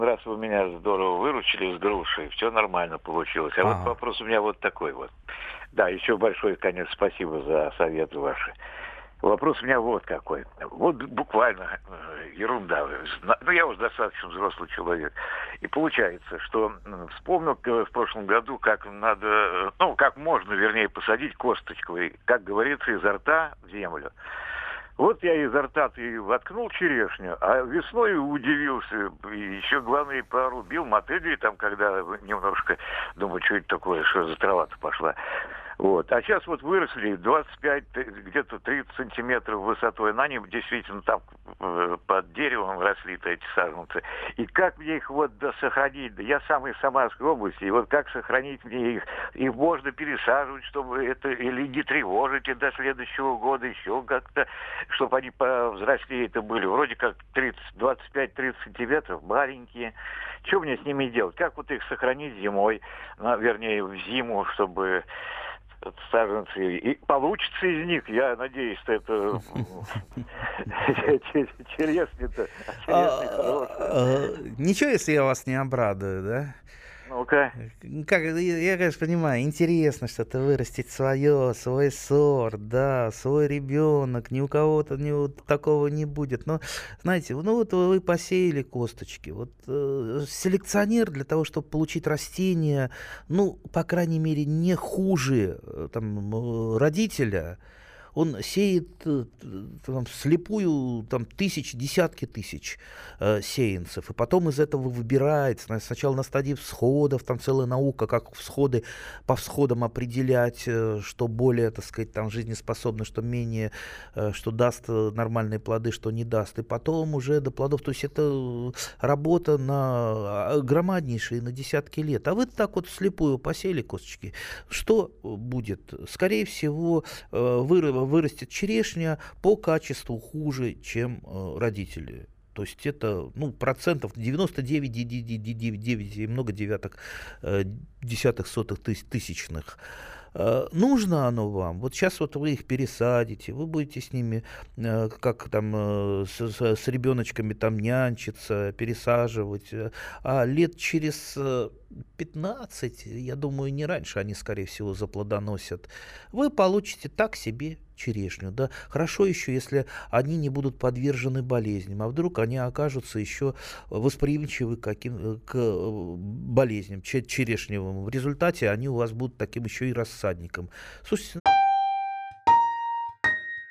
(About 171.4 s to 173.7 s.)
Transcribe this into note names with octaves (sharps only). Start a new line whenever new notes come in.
G5
A#5
A#6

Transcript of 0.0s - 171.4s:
раз вы меня здорово выручили с грушей, все нормально получилось. А, а вот вопрос у меня вот такой вот. Да, еще большое, конечно, спасибо за советы ваши. Вопрос у меня вот какой. Вот буквально э, ерунда. Ну, я уже достаточно взрослый человек. И получается, что вспомнил в прошлом году, как надо, э, ну, как можно, вернее, посадить косточку, и, как говорится, изо рта в землю. Вот я изо рта и воткнул черешню, а весной удивился, и еще, главное, порубил мотыгой, там, когда немножко, думаю, что это такое, что за трава-то пошла. Вот. А сейчас вот выросли 25, где-то 30 сантиметров высотой. На ним действительно там э, под деревом росли-то эти саженцы. И как мне их вот да, сохранить? Я сам из Самарской области, и вот как сохранить мне их? Их можно пересаживать, чтобы это, или не тревожить и до следующего года еще как-то, чтобы они повзрослее это были. Вроде как 30, 25-30 сантиметров, маленькие. Что мне с ними делать? Как вот их сохранить зимой, ну, вернее, в зиму, чтобы саженцы. И получится из них, я надеюсь, что это интересный-то. А, а, ничего, если я вас не обрадую, да? Ну-ка. Как, я, конечно, понимаю, интересно что-то вырастить свое, свой сорт, да, свой ребенок, ни у кого-то ни у такого не будет. Но, знаете, ну вот вы посеяли косточки. Вот э, селекционер для того, чтобы получить растение, ну, по крайней мере, не хуже э, там, родителя, он сеет э, там, слепую там, тысяч, десятки тысяч э, сеянцев, и потом из этого выбирает, сначала на стадии всходов, там целая наука, как всходы, по всходам определять, э, что более, так сказать, там жизнеспособно, что менее, э, что даст нормальные плоды, что не даст, и потом уже до плодов, то есть это работа на громаднейшие, на десятки лет, а вы так вот слепую посели косточки, что будет? Скорее всего, э, вырастет черешня по качеству хуже, чем э, родители. То есть это ну, процентов 99, 99, 9 и много девяток, э, десятых, сотых тысячных. Э, нужно оно вам? Вот сейчас вот вы их пересадите, вы будете с ними, как там, с, с ребеночками там нянчиться, пересаживать, а лет через 15, я думаю, не раньше они, скорее всего, заплодоносят, вы получите так себе черешню. Да? Хорошо еще, если они не будут подвержены болезням, а вдруг они окажутся еще восприимчивы каким, к болезням черешневым. В результате они у вас будут таким еще и рассадником. Слушайте,